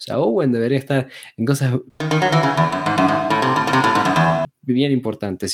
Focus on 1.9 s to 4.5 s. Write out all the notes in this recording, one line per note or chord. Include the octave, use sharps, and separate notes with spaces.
D#3
D#3
F#3
E3
C#3
E2
F#2
G#2
F#2
G#2
A2
C3
A2
A2
C3
A2
G#2
F#2
E2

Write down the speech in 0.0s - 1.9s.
O sea, Owen debería estar en cosas